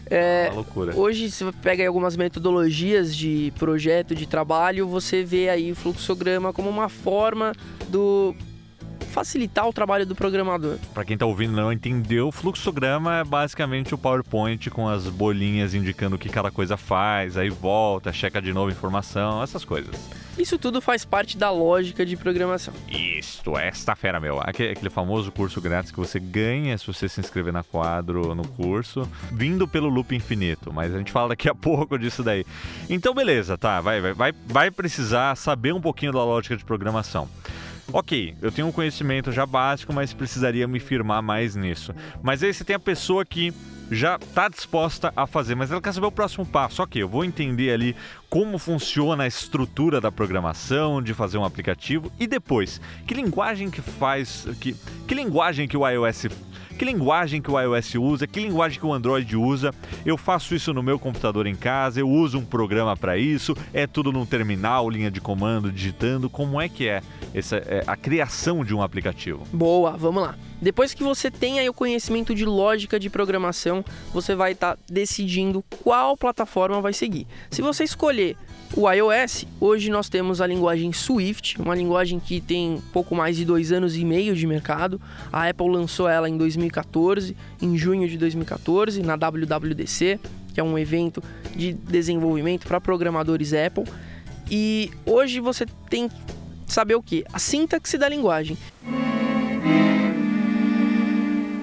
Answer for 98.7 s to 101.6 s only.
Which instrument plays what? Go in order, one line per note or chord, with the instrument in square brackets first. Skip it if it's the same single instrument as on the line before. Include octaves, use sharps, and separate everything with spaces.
[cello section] D#2 A3 C4 C#5
E3 G#3 C4 D#4 E4 C5
G#3 A#3 D4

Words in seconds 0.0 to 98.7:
é, Uma loucura. Hoje, se você pega aí algumas metodologias de projeto, de trabalho, você vê aí o fluxograma como uma forma do facilitar o trabalho do programador. Pra quem tá ouvindo e não entendeu, o fluxograma é basicamente o PowerPoint com as bolinhas indicando o que cada coisa faz, aí volta, checa de novo informação, essas coisas. Isso tudo faz parte da lógica de programação. Isto, esta fera, meu. Aquele, aquele famoso curso grátis que você ganha se você se inscrever na quadro no curso, vindo pelo loop infinito. Mas a gente fala daqui a pouco disso daí. Então, beleza, tá. Vai, vai, vai, vai precisar saber um pouquinho da lógica de programação. Ok, eu tenho um conhecimento já básico, mas precisaria me firmar mais nisso. Mas aí você tem a pessoa que já está disposta a fazer, mas ela quer saber o próximo passo. Ok, eu vou entender ali como funciona a estrutura da programação, de fazer um aplicativo e depois, que linguagem que faz, que, que linguagem que o iOS que linguagem que o iOS usa, que linguagem que o Android usa. Eu faço isso no meu computador em casa, eu uso um programa para isso, é tudo num terminal, linha de comando, digitando. Como é que é, essa, é a criação de um aplicativo? Boa, vamos lá. Depois que você tem aí o conhecimento de lógica de programação, você vai estar decidindo qual plataforma vai seguir. Se você escolher o iOS, hoje nós temos a linguagem Swift, uma linguagem que tem pouco mais de dois anos e meio de mercado. A Apple lançou ela em 2014, em junho de 2014, na WWDC, que é um evento de desenvolvimento para programadores Apple. E hoje você tem saber o que? A sintaxe da linguagem.